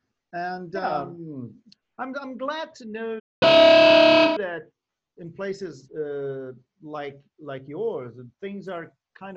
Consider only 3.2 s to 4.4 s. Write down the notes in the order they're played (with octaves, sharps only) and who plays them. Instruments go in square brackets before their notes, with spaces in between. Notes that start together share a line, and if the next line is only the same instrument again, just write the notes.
[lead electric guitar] D#4 E5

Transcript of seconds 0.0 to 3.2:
And Yeah. um, I'm I'm glad to know